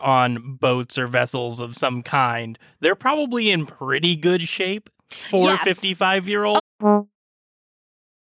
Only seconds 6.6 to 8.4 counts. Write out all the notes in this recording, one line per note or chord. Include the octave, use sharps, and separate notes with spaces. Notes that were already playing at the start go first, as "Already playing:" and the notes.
G#3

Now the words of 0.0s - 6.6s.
on boats or vessels of some kind, they're probably in pretty good shape for Yes. 55 year olds.